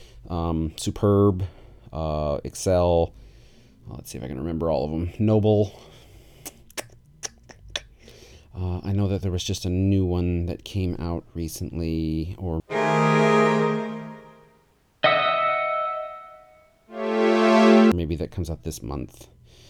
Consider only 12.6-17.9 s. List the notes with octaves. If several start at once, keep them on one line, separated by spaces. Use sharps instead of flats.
D#3 A3 G4 G#4 A#4 C5 D#5 E5
D#5 E5 F#5 D#6 E6
A3 F4 G4 C#5 E5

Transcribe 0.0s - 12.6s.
Um, Superb, uh, Accell. Let's see if I can remember all of them. Noble. Uh, I know that there was just a new one that came out recently, or